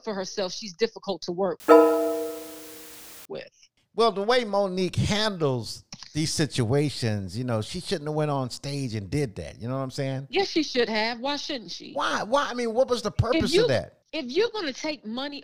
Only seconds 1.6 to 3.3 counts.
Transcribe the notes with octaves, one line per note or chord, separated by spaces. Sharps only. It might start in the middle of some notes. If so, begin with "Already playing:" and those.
D#4 A#4 B4 E5 G#5 B5